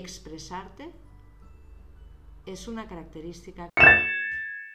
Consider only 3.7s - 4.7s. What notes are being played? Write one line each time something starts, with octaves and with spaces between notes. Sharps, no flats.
G#6 A6 C#7 E7